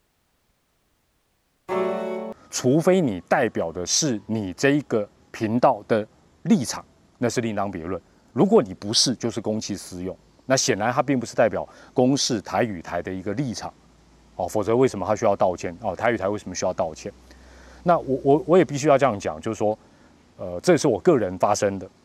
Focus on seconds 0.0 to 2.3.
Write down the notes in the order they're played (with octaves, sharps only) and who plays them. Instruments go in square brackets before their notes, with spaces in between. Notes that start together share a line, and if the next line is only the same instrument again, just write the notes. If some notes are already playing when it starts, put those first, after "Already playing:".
[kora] F#3 G3 A3 [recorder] F#4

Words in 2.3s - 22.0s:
除非你代表的是你这一个。频道的立场那是另当别论。如果你不是，就是公器私用，那显然它并不是代表公视台语台的一个立场哦。否则为什么他需要道歉哦？台语台为什么需要道歉？那我我我也必须要这样讲，就是说，呃，这是我个人发生的。